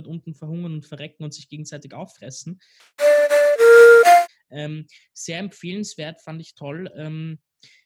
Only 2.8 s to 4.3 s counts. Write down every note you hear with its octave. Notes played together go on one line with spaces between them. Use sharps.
D5
D5
A#4
F5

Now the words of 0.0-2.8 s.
dort unten verhungern und verrecken und sich gegenseitig auffressen.